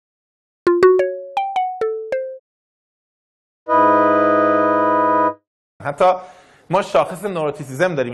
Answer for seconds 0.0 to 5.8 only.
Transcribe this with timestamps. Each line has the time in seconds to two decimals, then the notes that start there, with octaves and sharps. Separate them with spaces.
0.67 F4
0.83 F#4
0.99 C#5
1.37 G5
1.56 F#5
1.81 A4
2.12 C5
3.69 G#2 E4 B4 D#5